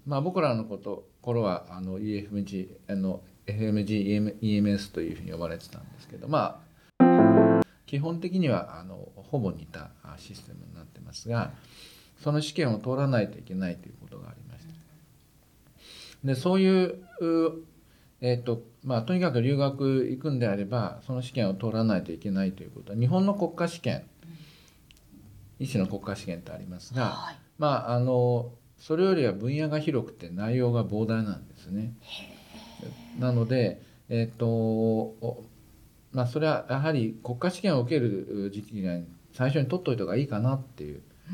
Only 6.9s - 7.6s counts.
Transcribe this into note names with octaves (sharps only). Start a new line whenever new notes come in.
F3 C4
A2
A3